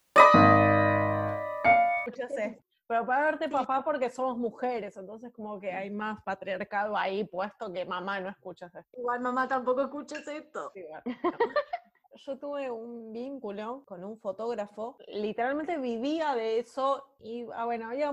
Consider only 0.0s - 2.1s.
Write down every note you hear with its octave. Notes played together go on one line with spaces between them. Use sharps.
D5 D#5 B5
G#1
F5 C#7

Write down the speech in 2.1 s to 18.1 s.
pero puede verte papá porque somos mujeres, entonces como que hay más patriarcado ahí puesto que mamá no escuchas esto. Igual mamá tampoco escuchas esto. yo tuve un vínculo con un fotógrafo, literalmente vivía de eso y ah, bueno, había